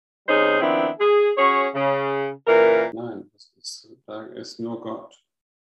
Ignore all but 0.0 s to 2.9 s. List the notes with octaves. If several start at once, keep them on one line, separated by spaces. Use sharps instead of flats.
C3 G3 C#4 D#4 G#4 C5
D#3 F3 B3 C4 D4 E4
G#4
C#4 F#4 G#4 C#5
C#3
A#2 C#3 E3 A#4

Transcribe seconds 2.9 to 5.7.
Nein, ist, da ist nur Gott.